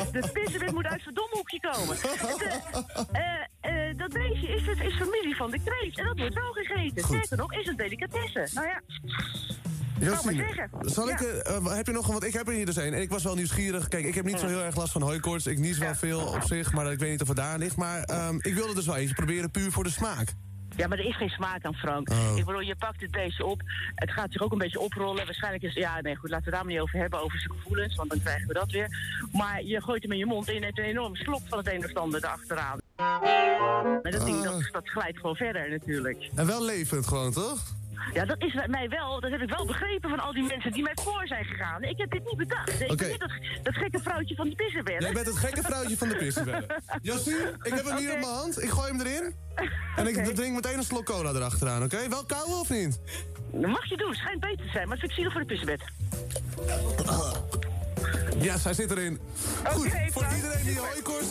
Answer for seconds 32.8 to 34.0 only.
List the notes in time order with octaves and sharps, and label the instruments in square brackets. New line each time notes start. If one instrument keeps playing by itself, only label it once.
[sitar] F3 [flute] B5
[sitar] A2 G#3 [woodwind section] G4 [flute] F5
[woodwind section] A#2 [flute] C6
[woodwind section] C#3 A#3 [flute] B4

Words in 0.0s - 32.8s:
de pissebed moet uit zijn domhoekje komen. Eh, eh, eh, dat beestje is, het, is familie van de kreeft. En dat wordt wel gegeten. Sterker nog, is een delicatesse. Nou ja, Zal ik, heb je nog een, want ik heb er hier dus een. En ik was wel nieuwsgierig. Kijk, ik heb niet zo heel erg last van hooikoorts. Ik nies wel veel op zich, maar ik weet niet of het daar ligt. Maar ehm, ik wilde dus wel eentje proberen, puur voor de smaak. Ja, maar er is geen smaak aan, Frank. Oh. Ik bedoel, je pakt het beestje op. Het gaat zich ook een beetje oprollen. Waarschijnlijk is... Ja, nee, goed, laten we daar maar niet over hebben, over zijn gevoelens. Want dan krijgen we dat weer. Maar je gooit hem in je mond en je neemt een enorme slok van het een of ander erachteraan.